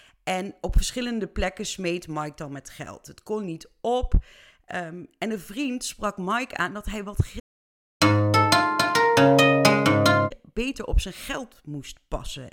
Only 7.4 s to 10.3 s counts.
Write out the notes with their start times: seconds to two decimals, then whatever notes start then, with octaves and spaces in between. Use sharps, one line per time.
8.02 G#2
8.34 A4
8.52 F4
8.79 F4
8.95 A#4
9.17 C#3
9.38 D#5
9.65 G#3
9.86 G#2
10.06 F4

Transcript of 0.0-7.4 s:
En op verschillende plekken smeet Mike dan met geld. Het kon niet op. Um, en een vriend sprak Mike aan dat hij wat